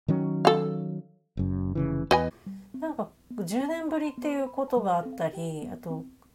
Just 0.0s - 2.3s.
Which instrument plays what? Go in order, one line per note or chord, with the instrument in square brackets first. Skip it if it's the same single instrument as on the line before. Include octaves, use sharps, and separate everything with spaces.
[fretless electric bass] D#3 F#3 C#4
[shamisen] A4 F5
[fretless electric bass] F#1 F#2
F1 C#3 E3
[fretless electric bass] E2 [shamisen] B4 D#5 G#5